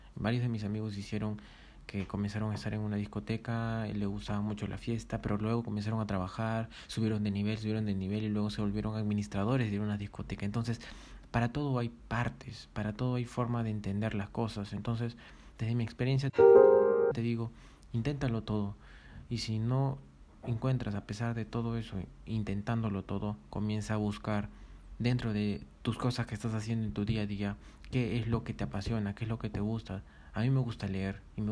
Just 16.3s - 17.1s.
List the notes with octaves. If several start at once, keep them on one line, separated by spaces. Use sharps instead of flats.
G4 A#4
G#4 C5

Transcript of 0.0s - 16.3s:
Varios de mis amigos hicieron que comenzaron a estar en una discoteca, le gustaba mucho la fiesta, pero luego comenzaron a trabajar, subieron de nivel, subieron de nivel y luego se volvieron administradores de una discoteca. Entonces, para todo hay partes, para todo hay forma de entender las cosas. Entonces, desde mi experiencia